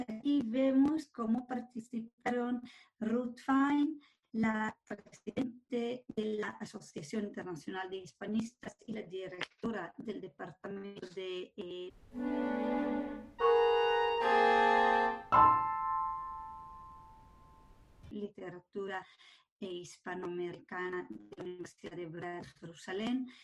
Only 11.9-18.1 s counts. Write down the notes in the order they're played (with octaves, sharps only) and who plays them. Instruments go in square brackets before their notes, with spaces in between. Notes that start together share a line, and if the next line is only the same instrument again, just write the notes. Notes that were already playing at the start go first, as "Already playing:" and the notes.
[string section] A3 C#4 D4 [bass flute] B3
[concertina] G#4 B4 F#5 [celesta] A#4 C#6 [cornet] A#5
[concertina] A#3 G5 A5 [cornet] C4 [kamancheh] G#4
[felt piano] A5 C6 E6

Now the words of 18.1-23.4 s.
Literatura e Hispanoamericana de la Universidad de Jerusalén,